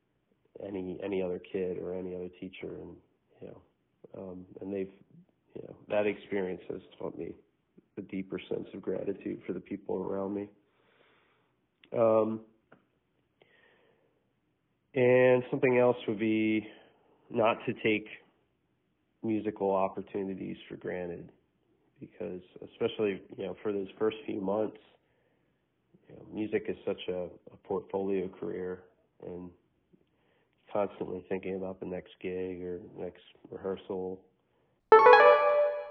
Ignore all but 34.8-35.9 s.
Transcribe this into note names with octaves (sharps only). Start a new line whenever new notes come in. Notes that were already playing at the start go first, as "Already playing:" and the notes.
A4
C#6
B4
G#5
D5